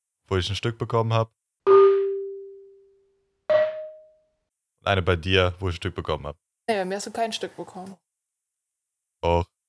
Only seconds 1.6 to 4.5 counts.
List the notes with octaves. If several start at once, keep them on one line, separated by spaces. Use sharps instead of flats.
G4
D#5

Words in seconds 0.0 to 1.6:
wo ich ein Stück bekommen habe.